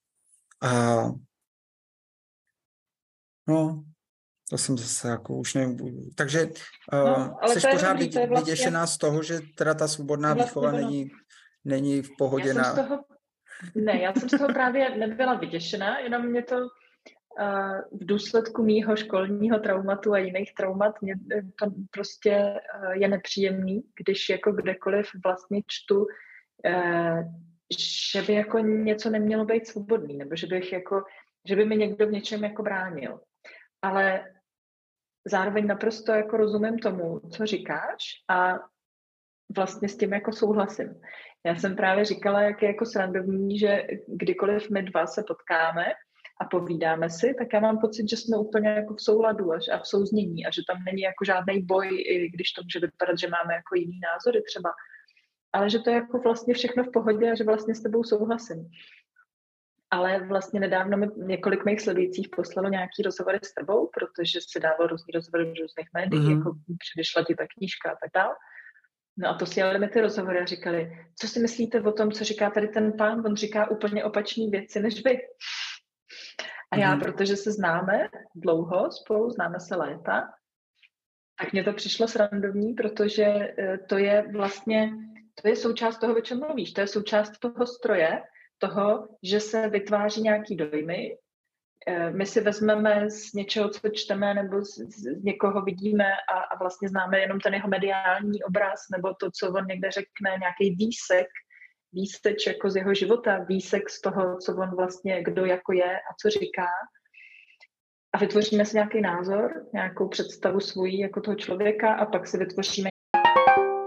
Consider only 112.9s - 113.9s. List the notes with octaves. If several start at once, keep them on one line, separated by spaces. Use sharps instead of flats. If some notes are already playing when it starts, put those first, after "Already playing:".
F4 G#5
A#5
C5 C#6
G5
G4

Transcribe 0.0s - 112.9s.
A no, to jsem zase jako už nevím. Takže no, uh, jsi pořád dobrý, vlastně, vyděšená z toho, že teda ta svobodná vlastně výchova není, není v pohodě já na... Toho, ne, já jsem z toho právě nebyla vyděšená, jenom mě to v důsledku mýho školního traumatu a jiných traumat mě eh, to prostě eh, je nepříjemný, když jako kdekoliv vlastně čtu, eh, že by jako něco nemělo být svobodný, nebo že bych jako, že by mi někdo v něčem jako bránil. Ale zároveň naprosto jako rozumím tomu, co říkáš a vlastně s tím jako souhlasím. Já jsem právě říkala, jak je jako srandovní, že kdykoliv my dva se potkáme, a povídáme si, tak já mám pocit, že jsme úplně jako v souladu a, a v souznění a že tam není jako žádný boj, i když to může vypadat, že máme jako jiný názory třeba, ale že to je jako vlastně všechno v pohodě a že vlastně s tebou souhlasím. Ale vlastně nedávno mi několik mých sledujících poslalo nějaký rozhovory s tebou, protože se dával různý rozhovory v různých médiích, mm-hmm. jako předešla ti ta knížka a tak dále. No a posílali mi ty rozhovory a říkali, co si myslíte o tom, co říká tady ten pán? On říká úplně opačné věci než vy. A já, mm-hmm. protože se známe dlouho spolu, známe se léta, tak mně to přišlo srandovní, protože eh, to je vlastně, to je součást toho, o čem mluvíš, to je součást toho stroje, toho, že se vytváří nějaký dojmy, eh, my si vezmeme z něčeho, co čteme, nebo z, z někoho vidíme a, a vlastně známe jenom ten jeho mediální obraz, nebo to, co on někde řekne, nějaký výsek výsteč jako z jeho života, výsek z toho, co on vlastně, kdo jako je a co říká. A vytvoříme si nějaký názor, nějakou představu svojí jako toho člověka a pak si vytvoříme